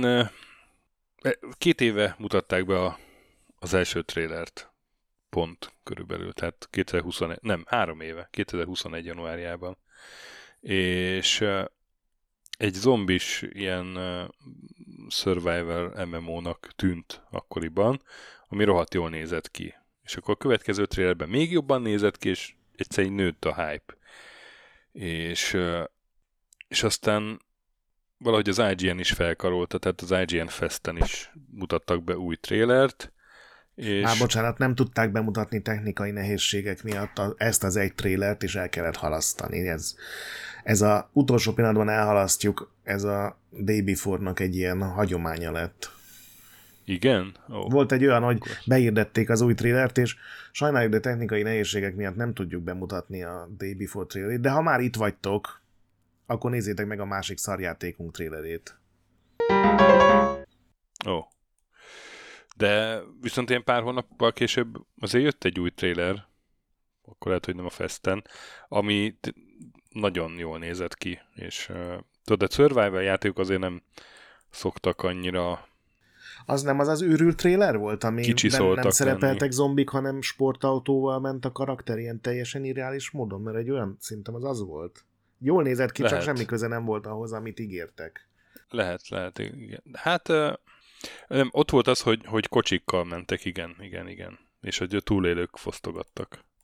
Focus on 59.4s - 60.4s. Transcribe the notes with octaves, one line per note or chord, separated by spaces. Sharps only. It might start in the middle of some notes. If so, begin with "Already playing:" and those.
Already playing: A#4
G3
C#2
G3 C#5
G3 C5
C#5
C#2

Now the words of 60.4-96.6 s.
Ó. Oh. De viszont ilyen pár hónappal később azért jött egy új trailer, akkor lehet, hogy nem a Festen, ami nagyon jól nézett ki, és uh, tudod, a Survival játékok azért nem szoktak annyira az nem az az őrült trailer volt, ami nem, nem szerepeltek lenni. zombik, hanem sportautóval ment a karakter ilyen teljesen irreális módon, mert egy olyan szintem az az volt. Jól nézett ki, lehet. csak semmi köze nem volt ahhoz, amit ígértek. Lehet, lehet, igen. Hát nem, ott volt az, hogy, hogy kocsikkal mentek, igen, igen, igen. És hogy a túlélők fosztogattak.